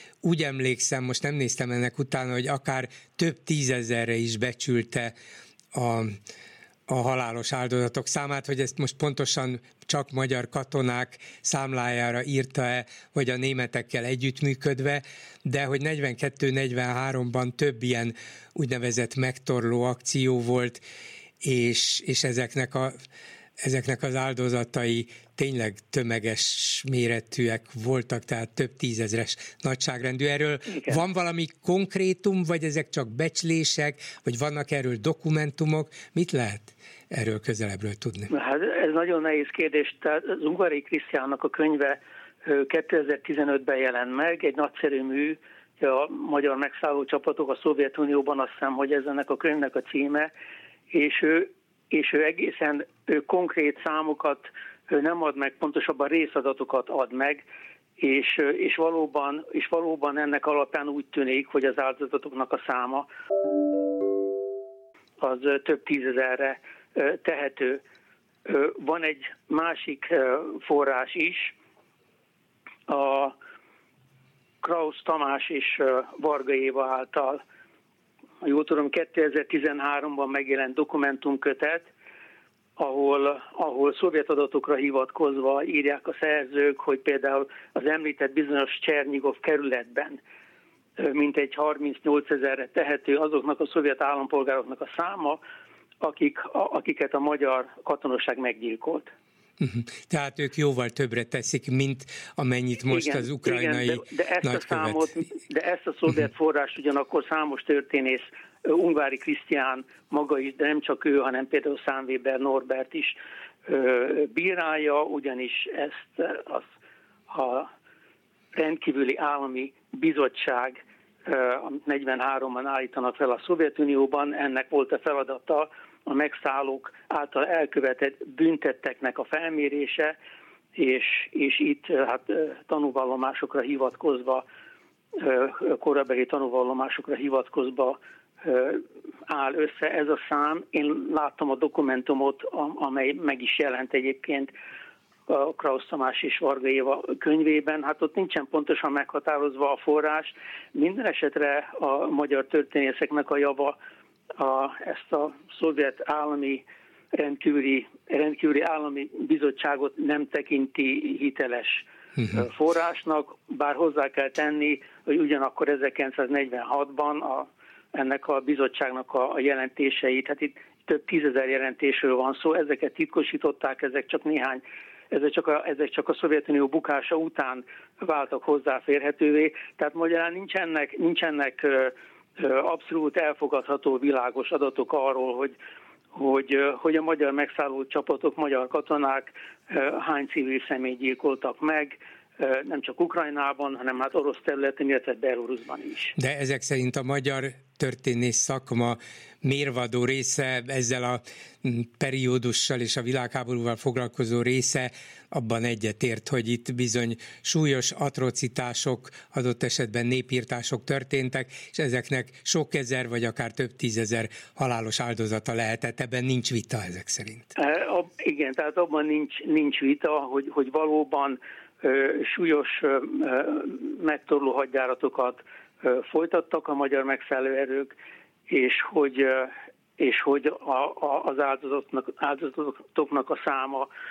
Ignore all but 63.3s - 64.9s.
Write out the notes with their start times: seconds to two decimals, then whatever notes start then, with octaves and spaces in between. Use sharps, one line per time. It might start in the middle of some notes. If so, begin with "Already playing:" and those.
Already playing: G4 D5 E5
63.44 D4
63.73 B4
64.01 G4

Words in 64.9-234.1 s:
az több tízezerre tehető. Van egy másik forrás is, a Kraus Tamás és Varga Éva által, jól tudom, 2013-ban megjelent dokumentumkötet, ahol, ahol szovjet adatokra hivatkozva írják a szerzők, hogy például az említett bizonyos Csernyigov kerületben mint egy 38 ezerre tehető azoknak a szovjet állampolgároknak a száma, akik, akiket a magyar katonosság meggyilkolt. Uh-huh. Tehát ők jóval többre teszik, mint amennyit most igen, az ukrajnai igen, de, de ezt nagykövet. a számot, de ezt a szovjet uh-huh. forrást ugyanakkor számos történész, Ungvári Krisztián maga is, de nem csak ő, hanem például Számvéber Norbert is bírálja, ugyanis ezt az, a rendkívüli állami bizottság 43-ban állítanak fel a Szovjetunióban, ennek volt a feladata, a megszállók által elkövetett büntetteknek a felmérése, és, és itt hát tanúvallomásokra hivatkozva, korabeli tanúvallomásokra hivatkozva áll össze ez a szám. Én láttam a dokumentumot, amely meg is jelent egyébként a Krausz Tamás és Varga Éva könyvében, hát ott nincsen pontosan meghatározva a forrás. Minden esetre a magyar történészeknek a java a, ezt a szovjet állami rendkívüli, rendkívüli állami bizottságot nem tekinti hiteles uh-huh. forrásnak, bár hozzá kell tenni, hogy ugyanakkor 1946-ban a, ennek a bizottságnak a, a jelentéseit, hát itt több tízezer jelentésről van szó, ezeket titkosították, ezek csak néhány ezek csak, a, ezek csak a Szovjetunió bukása után váltak hozzáférhetővé, tehát magyarán nincsenek, nincsenek abszolút elfogadható világos adatok arról, hogy hogy, hogy a magyar megszálló csapatok, magyar katonák hány civil személy gyilkoltak meg, nem csak Ukrajnában, hanem hát orosz területen, illetve Belarusban is. De ezek szerint a magyar történész szakma mérvadó része ezzel a periódussal és a világháborúval foglalkozó része abban egyetért, hogy itt bizony súlyos atrocitások, adott esetben népírtások történtek, és ezeknek sok ezer vagy akár több tízezer halálos áldozata lehetett. Ebben nincs vita ezek szerint. E, igen, tehát abban nincs, nincs vita, hogy, hogy valóban súlyos megtorló hadjáratokat folytattak a magyar megszállóerők, és hogy és hogy a, a, az áldozatoknak, áldozatoknak a száma